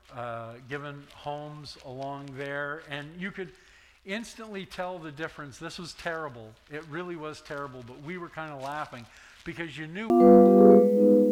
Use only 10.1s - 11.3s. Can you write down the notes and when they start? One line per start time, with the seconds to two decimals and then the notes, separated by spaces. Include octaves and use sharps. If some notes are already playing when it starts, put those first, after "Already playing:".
Already playing: B3 F4 F5 D6
10.20 G3 B4
10.33 B4
10.46 B3 F4 G4
10.58 G#4
10.71 G#3 B4
10.97 B3 D#4